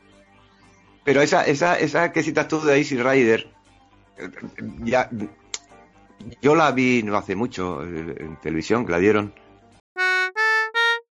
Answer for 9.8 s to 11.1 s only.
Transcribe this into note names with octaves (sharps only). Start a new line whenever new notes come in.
F#4
A4
A#4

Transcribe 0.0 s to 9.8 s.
Pero esa, esa, esa que citas tú de Easy Rider, ya, yo la vi no hace mucho en televisión, que la dieron.